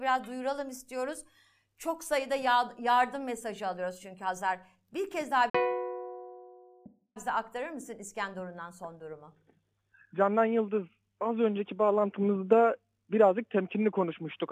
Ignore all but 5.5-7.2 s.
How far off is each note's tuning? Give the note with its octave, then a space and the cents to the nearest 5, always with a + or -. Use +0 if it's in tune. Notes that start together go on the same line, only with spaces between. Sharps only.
F#4 -25 B4 +0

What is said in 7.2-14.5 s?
bize aktarır mısın İskenderun'dan son durumu? Candan Yıldız az önceki bağlantımızda birazcık temkinli konuşmuştuk